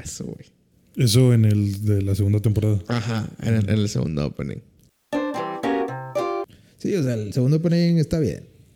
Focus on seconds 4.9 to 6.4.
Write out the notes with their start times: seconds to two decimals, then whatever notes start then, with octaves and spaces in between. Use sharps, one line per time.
5.12 D4 C5
5.34 E3 G3 C4
5.63 A#3 B3 C#4 F#4 G4 A#4
5.88 C3
6.15 F4 G4 D5